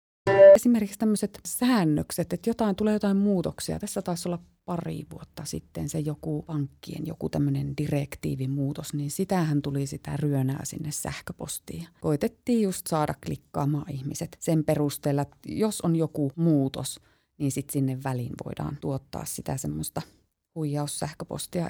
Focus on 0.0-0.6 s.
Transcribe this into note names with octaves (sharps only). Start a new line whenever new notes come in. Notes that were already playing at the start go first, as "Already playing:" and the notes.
G3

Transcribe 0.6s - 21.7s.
esimerkiksi tämmöiset säännökset, että jotain tulee jotain muutoksia. Tässä taisi olla pari vuotta sitten se joku pankkien, joku tämmöinen direktiivimuutos, niin sitähän tuli sitä ryönää sinne sähköpostiin. Koitettiin just saada klikkaamaan ihmiset sen perusteella, että jos on joku muutos, niin sitten sinne väliin voidaan tuottaa sitä semmoista huijaussähköpostia